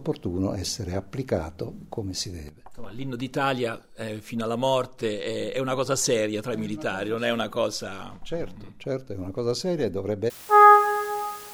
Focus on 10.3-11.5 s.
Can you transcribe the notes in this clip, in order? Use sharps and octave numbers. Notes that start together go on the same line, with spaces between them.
G#4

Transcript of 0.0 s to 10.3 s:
opportuno essere applicato come si deve. L'inno d'Italia eh, fino alla morte è, è, una cosa seria tra i militari, non è una cosa... Certo, certo, è una cosa seria e dovrebbe